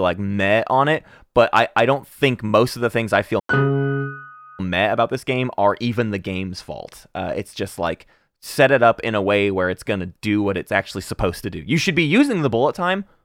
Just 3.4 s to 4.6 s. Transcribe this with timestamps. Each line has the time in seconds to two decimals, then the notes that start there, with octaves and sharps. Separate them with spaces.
3.49 F#6
3.53 C#3 D#6